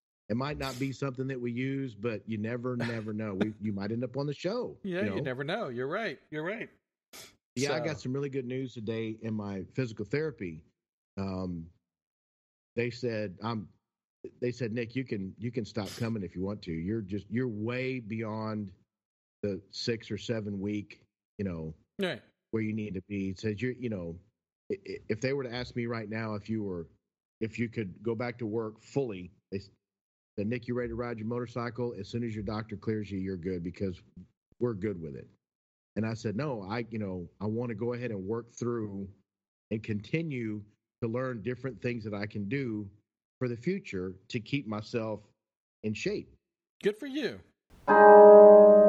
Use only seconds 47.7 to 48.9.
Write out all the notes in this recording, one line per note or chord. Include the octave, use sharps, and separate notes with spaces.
G3 G#3 D#4 G#4